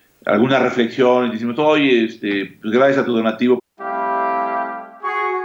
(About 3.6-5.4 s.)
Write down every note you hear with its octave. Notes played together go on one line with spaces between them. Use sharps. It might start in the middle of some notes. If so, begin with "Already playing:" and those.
G3 A3 C4 E4 G4 F5
F#4 G#4 C#6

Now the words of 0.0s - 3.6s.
alguna reflexión y decimos, oye, este, pues gracias a tu donativo